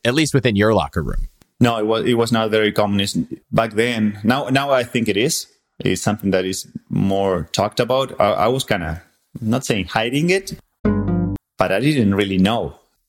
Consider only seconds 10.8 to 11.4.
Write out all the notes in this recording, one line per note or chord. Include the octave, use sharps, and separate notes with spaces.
G1 G2 G#3
F3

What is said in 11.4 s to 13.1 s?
but I didn't really know.